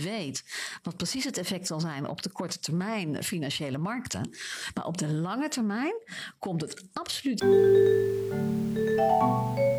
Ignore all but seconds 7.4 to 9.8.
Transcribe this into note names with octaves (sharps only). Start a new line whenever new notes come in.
A2 G3 B3 G4
A4
G4
A4
A4
D3 F#3 A3
A4
A4
E5 G5
F#5 A5
B2 G3 B3 A5 C#6
C#5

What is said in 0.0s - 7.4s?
weet wat precies het effect zal zijn op de korte termijn financiële markten. Maar op de lange termijn komt het absoluut